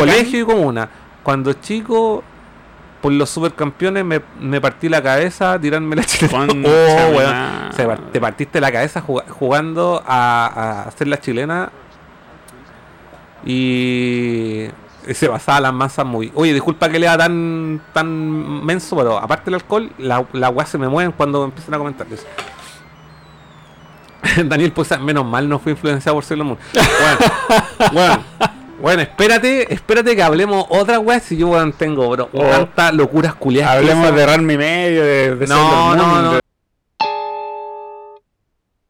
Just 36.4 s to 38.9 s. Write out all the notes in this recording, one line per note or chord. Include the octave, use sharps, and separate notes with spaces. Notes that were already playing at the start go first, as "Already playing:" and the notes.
G#4 D5 G#5 A5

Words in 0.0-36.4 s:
Colegio y comuna. Cuando chico, por los supercampeones, me, me partí la cabeza tirarme la chilena. Oh, weón. madre. Se par- te partiste la cabeza juga- jugando a, a hacer la chilena. Y se pasaba las masas muy. Oye, disculpa que lea tan tan menso, pero aparte del alcohol, la, la weá se me mueven cuando empiezan a comentar eso. Daniel, pues menos mal no fui influenciado por Sailor Moon. Bueno, bueno, bueno, espérate, espérate que hablemos otra weá si yo tengo, bro. Oh. Tantas locuras culiadas. Hablemos de Ranmi Medio, de, de no, Sailor Moon, no, de.